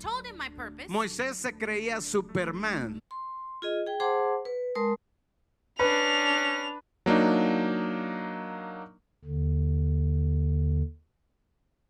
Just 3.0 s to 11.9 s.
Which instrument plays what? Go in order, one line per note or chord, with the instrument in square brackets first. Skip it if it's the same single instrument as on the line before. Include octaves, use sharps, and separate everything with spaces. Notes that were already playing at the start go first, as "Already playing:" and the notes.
[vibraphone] C6
F4 G#4 D#5
G#4 G5
G#4 C5 F#5 A5 C6 D6
B4
G#3 A#4 A5 C6 D#6
[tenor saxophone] C#4 [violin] D4 F7 [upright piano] B4
[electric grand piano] F#3 A#3 D4 D#4
[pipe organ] D#2 D3